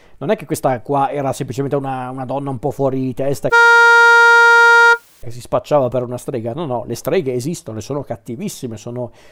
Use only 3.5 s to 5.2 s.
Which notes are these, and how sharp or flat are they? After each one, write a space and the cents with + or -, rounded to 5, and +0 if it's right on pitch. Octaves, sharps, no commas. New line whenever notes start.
A#4 +10